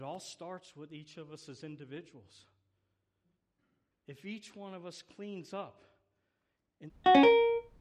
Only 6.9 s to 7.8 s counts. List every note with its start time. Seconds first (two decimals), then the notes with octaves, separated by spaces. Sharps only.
7.06 F#4
7.15 C#4
7.23 A#4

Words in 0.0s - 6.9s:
all starts with each of us as individuals if each one of us cleans up in